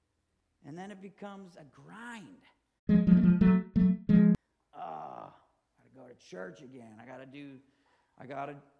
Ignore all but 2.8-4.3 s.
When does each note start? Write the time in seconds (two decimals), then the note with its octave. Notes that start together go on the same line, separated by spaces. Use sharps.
2.89 F3 G#3
3.07 F3 G#3
3.17 A3
3.24 F3 G#3
3.41 F#3 A3
3.76 F#3 A3
4.09 F3 G#3